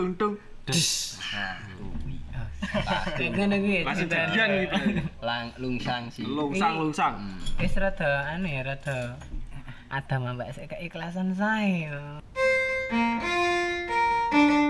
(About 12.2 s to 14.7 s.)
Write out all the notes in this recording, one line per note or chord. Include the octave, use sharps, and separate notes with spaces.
C5
A#3
F4
A#4
D4